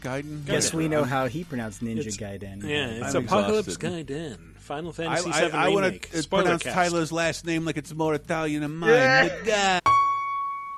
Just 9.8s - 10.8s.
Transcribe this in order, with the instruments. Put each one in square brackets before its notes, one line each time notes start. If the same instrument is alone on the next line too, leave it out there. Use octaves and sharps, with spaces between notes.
[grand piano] C#6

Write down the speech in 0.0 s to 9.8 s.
Gaiden? Guess we know Um, how he pronounced Ninja It's- Gaiden. Yeah, it's I'm Apocalypse exhausted. Gaiden, Final I, Fantasy I, VII I want to pronounce cast. Tyler's last name like it's more Italian than mine. Yeah.